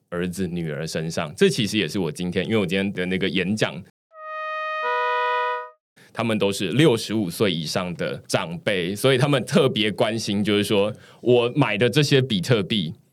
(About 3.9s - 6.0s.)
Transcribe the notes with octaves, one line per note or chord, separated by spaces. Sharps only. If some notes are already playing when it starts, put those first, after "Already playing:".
D#5
B4